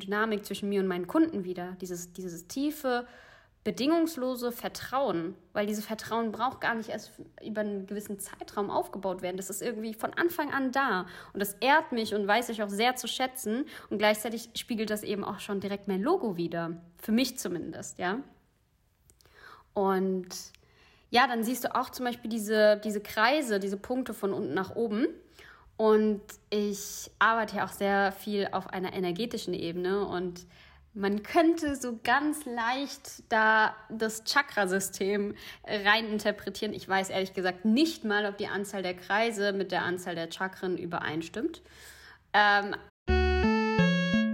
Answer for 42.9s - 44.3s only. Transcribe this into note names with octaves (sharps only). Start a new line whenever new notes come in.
D2 F#4
A3 A4
F3 C#5
A3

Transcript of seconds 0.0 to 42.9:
Dynamik zwischen mir und meinen Kunden wieder. Dieses, dieses tiefe, bedingungslose Vertrauen, weil dieses Vertrauen braucht gar nicht erst über einen gewissen Zeitraum aufgebaut werden. Das ist irgendwie von Anfang an da und das ehrt mich und weiß ich auch sehr zu schätzen und gleichzeitig spiegelt das eben auch schon direkt mein Logo wieder, für mich zumindest, ja. Und ja, dann siehst du auch zum Beispiel diese, diese Kreise, diese Punkte von unten nach oben. Und ich arbeite ja auch sehr viel auf einer energetischen Ebene und man könnte so ganz leicht da das Chakrasystem reininterpretieren. Ich weiß ehrlich gesagt nicht mal, ob die Anzahl der Kreise mit der Anzahl der Chakren übereinstimmt. Ähm,